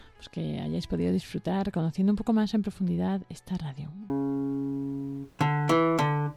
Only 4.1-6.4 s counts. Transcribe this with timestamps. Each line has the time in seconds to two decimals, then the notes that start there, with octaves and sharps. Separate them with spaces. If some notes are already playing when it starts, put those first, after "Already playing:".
Already playing: C#3
5.41 D3
5.69 E3
5.99 D3